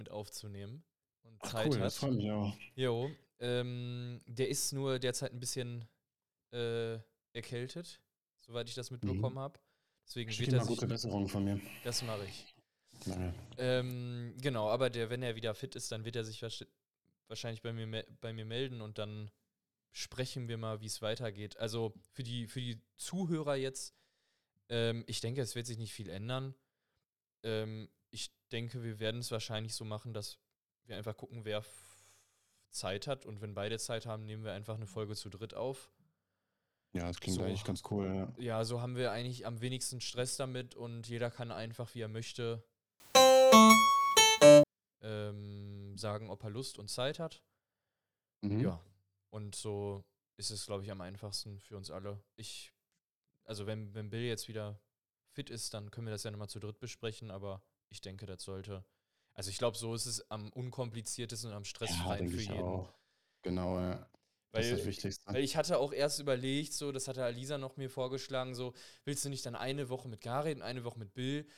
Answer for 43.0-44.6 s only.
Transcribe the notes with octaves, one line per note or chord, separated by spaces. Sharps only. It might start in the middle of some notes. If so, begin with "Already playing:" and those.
C4
A3
C#6
A4
D3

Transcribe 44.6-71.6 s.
ähm, sagen, ob er Lust und Zeit hat. Mhm. Ja. Und so ist es, glaube ich, am einfachsten für uns alle. Ich, also wenn, wenn Bill jetzt wieder fit ist, dann können wir das ja nochmal zu dritt besprechen, aber ich denke, das sollte. Also ich glaube, so ist es am unkompliziertesten und am Ja, stressfreien denke für jeden. auch. Genau, ja. Das ist Weil, das Wichtigste. weil ich hatte auch erst überlegt, so, das hatte Alisa noch mir vorgeschlagen, so, willst du nicht dann eine Woche mit Gareth und eine Woche mit Bill?